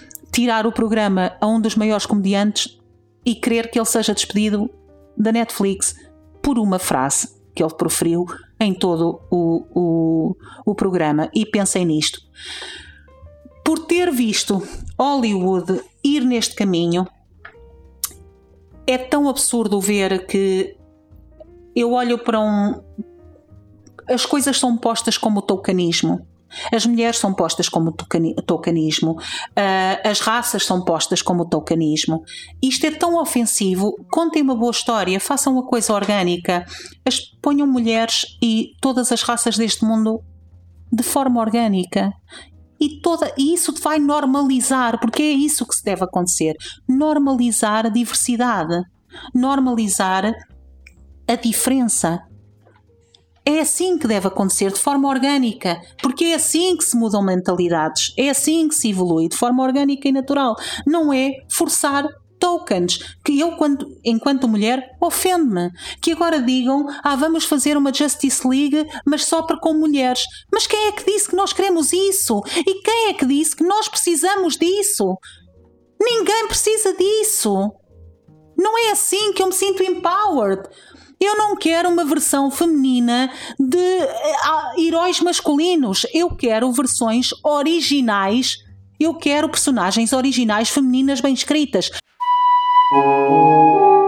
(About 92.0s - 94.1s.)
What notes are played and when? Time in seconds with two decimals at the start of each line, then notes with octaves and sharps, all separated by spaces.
92.20 B5
92.92 C#3 G#5
93.30 D#3
93.74 G4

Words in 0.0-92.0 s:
tirar o programa a um dos maiores comediantes e querer que ele seja despedido da Netflix por uma frase que ele proferiu em todo o, o, o programa. E pensem nisto. Por ter visto Hollywood ir neste caminho, é tão absurdo ver que eu olho para um, as coisas são postas como tokenismo. As mulheres são postas como tokenismo, uh, as raças são postas como tokenismo. Isto é tão ofensivo. Contem uma boa história, façam uma coisa orgânica, as, ponham mulheres e todas as raças deste mundo de forma orgânica. E, toda, e isso vai normalizar, porque é isso que se deve acontecer: normalizar a diversidade, normalizar a diferença. É assim que deve acontecer, de forma orgânica, porque é assim que se mudam mentalidades, é assim que se evolui, de forma orgânica e natural. Não é forçar tokens, que eu, quando, enquanto mulher, ofende-me. Que agora digam, ah, vamos fazer uma Justice League, mas só para com mulheres. Mas quem é que disse que nós queremos isso? E quem é que disse que nós precisamos disso? Ninguém precisa disso. Não é assim que eu me sinto empowered. Eu não quero uma versão feminina de uh, heróis masculinos. Eu quero versões originais. Eu quero personagens originais femininas bem escritas.